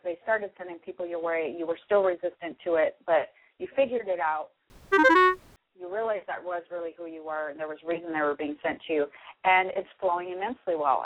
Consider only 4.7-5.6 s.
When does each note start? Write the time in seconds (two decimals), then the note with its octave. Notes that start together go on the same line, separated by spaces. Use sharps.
4.93 G4
4.98 D#4
5.04 C5
5.09 E4
5.15 F#4